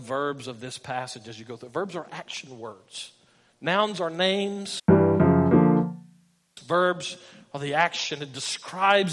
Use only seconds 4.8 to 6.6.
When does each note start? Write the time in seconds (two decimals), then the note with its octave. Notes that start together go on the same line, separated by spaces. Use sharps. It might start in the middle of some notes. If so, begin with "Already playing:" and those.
4.88 G2 E3 G3
5.20 F#2 C#3 F3
5.51 D3 F3 A#3